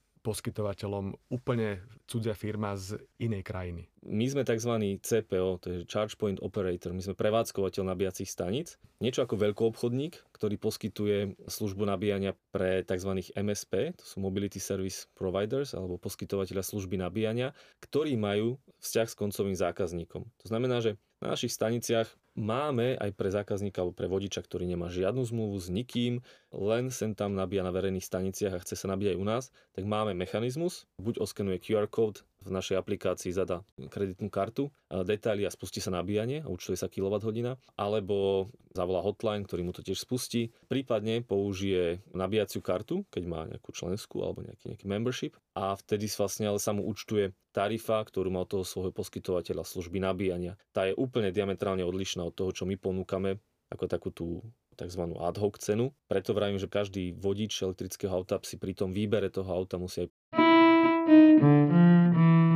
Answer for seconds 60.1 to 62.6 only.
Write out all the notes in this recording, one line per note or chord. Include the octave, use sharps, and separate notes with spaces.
E4
D#4
D3
F3
E3